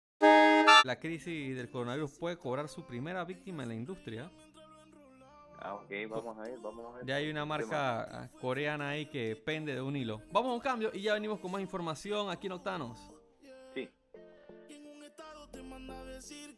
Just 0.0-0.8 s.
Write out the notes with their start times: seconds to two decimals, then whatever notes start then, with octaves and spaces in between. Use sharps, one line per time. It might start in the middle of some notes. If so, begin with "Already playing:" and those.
0.22 D#4 G#4
0.67 A5 D6 E6 F6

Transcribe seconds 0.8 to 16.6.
la crisis del coronavirus puede cobrar su primera víctima en la industria. Ah, ok, vamos a ver, vamos a ver. Ya hay una marca ah, coreana ahí que pende de un hilo. Vamos a un cambio y ya venimos con más información aquí en Octanos. Sí. Y en un estado te manda a decir